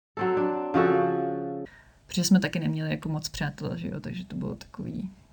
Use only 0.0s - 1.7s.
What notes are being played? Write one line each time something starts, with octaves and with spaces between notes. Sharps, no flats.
F#3 C4 A4
D4
C#3 F3 F#4 A4